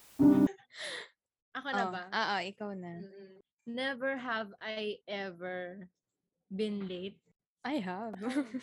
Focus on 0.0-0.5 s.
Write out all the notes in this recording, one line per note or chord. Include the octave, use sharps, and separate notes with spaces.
C3 D#3 G3 D4